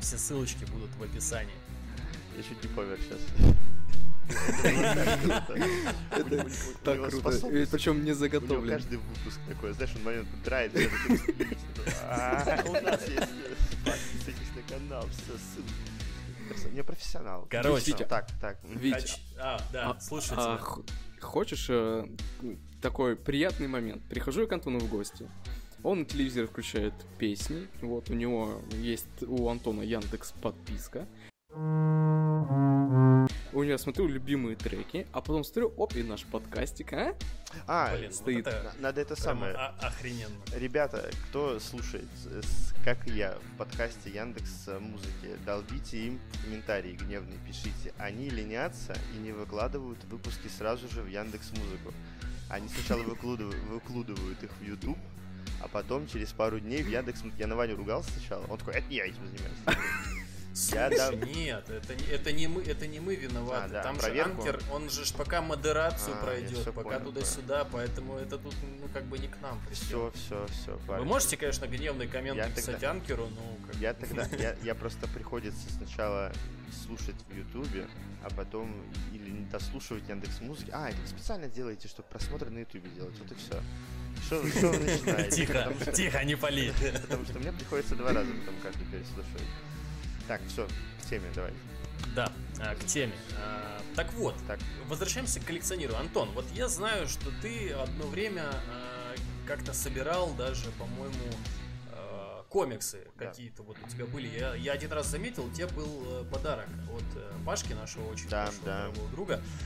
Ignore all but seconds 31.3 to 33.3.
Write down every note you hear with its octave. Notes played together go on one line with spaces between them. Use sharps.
D#3
C#3
C3